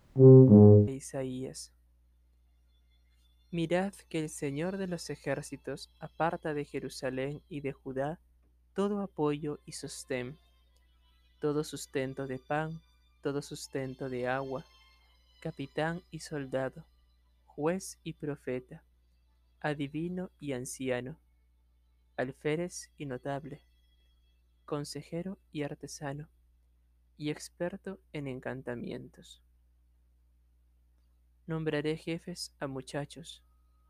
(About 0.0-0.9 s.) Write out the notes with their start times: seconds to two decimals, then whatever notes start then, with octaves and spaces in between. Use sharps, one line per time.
0.18 C3
0.49 G#2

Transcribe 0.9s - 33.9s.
Isaías. Mirad que el Señor de los ejércitos aparta de Jerusalén y de Judá todo apoyo y sostén, todo sustento de pan, todo sustento de agua, capitán y soldado, juez y profeta, adivino y anciano, alférez y notable, consejero y artesano, y experto en encantamientos. Nombraré jefes a muchachos,